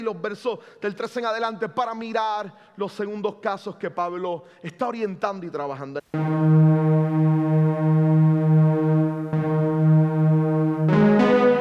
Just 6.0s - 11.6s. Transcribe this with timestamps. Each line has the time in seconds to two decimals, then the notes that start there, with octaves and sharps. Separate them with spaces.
6.14 D#3
9.33 D#3
10.88 F#3
10.93 G#3
11.19 B3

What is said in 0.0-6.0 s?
los versos del 3 en adelante para mirar los segundos casos que Pablo está orientando y trabajando